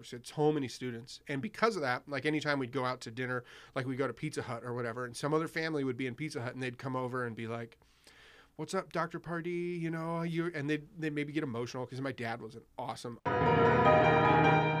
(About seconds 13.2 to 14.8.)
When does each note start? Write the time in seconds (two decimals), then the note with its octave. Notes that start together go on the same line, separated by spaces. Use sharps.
13.26 E1 B4
13.41 D#2
13.46 A#4
13.56 E1
13.65 B4
13.70 E1
13.85 D#2 D#5 G5
14.00 D#3 G5 A#5
14.14 E1
14.24 D#3 G#5 B5
14.44 D#3 G5 A#5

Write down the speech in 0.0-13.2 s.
So so many students, and because of that, like anytime we'd go out to dinner, like we go to Pizza Hut or whatever, and some other family would be in Pizza Hut, and they'd come over and be like. What's up, Dr. Pardee? You know, you and they they maybe get emotional because my dad was an awesome,